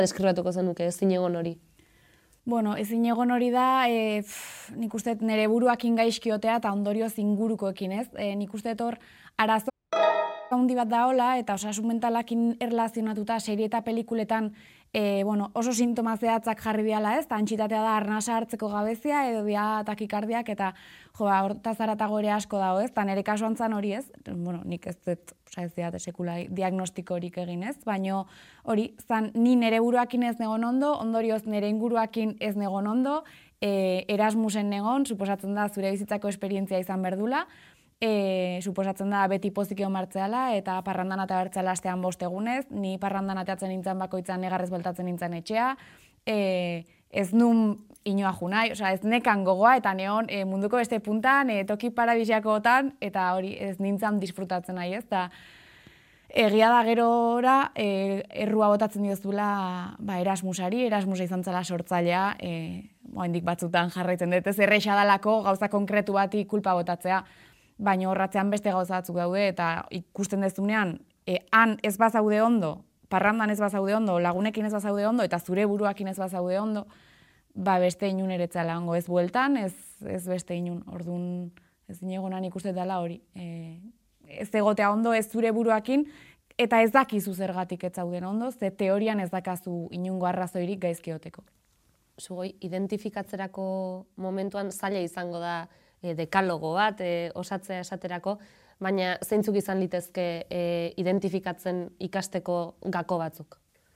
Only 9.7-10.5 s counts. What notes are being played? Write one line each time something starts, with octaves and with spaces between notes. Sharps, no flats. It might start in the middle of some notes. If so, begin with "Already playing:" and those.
G#4 D#5 E5 A#5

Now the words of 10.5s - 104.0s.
handi bat da hola eta osasun mentalakin erlazionatuta serie eta pelikuletan e, bueno, oso sintoma zehatzak jarri diala ez, eta antxitatea da arnasa hartzeko gabezia, edo dia takikardiak, eta jo, ba, horta zaratago ere asko dago ez, eta nire kasuan zan hori ez, bueno, nik ez dut, oza ez diat, sekula diagnostiko horik egin ez, baino hori, zan, ni nire buruakin ez negon ondo, ondorioz nire inguruakin ez negon ondo, e, Erasmusen negon, suposatzen da zure bizitzako esperientzia izan berdula, e, suposatzen da beti pozikio martzeala eta parrandan eta bertzela bost egunez, ni parrandan ateatzen nintzen bakoitzan negarrez beltatzen nintzen etxea, e, ez nun inoa junai, oza, ez nekan gogoa eta neon e, munduko beste puntan, e, toki parabisiako otan, eta hori ez nintzen disfrutatzen nahi ez, eta Egia da gerora, e, errua botatzen diozula ba, Erasmusari, Erasmusa izan zela sortzailea, e, batzutan jarraitzen dut, ez erreixa dalako gauza konkretu bati kulpa botatzea baina horratzean beste gauza batzuk daude eta ikusten dezunean, e, han ez bazaude ondo, parrandan ez bazaude ondo, lagunekin ez bazaude ondo, eta zure buruakin ez bazaude ondo, ba beste inun eretzala ongo, ez bueltan, ez, ez beste inun, orduan ez inegonan ikuste dela hori. E, ez egotea ondo ez zure buruakin, eta ez dakizu zergatik ez zauden ondo, ze teorian ez dakazu inungo arrazoirik gaizkioteko. Zugoi, identifikatzerako momentuan zaila izango da e, dekalogo bat, e, osatzea esaterako, baina zeintzuk izan litezke e, identifikatzen ikasteko gako batzuk?